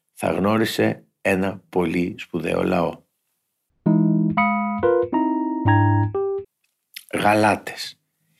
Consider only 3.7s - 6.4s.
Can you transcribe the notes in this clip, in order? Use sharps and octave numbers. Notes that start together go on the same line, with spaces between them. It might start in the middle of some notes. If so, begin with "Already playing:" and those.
E3 G#3 D#4 E4
G#3 F5 B5 D#6 C#7
F4 A#4 B4
C4 D#4 E4 A#5
G#2 D4 E4 G5 A#5 G#6
G4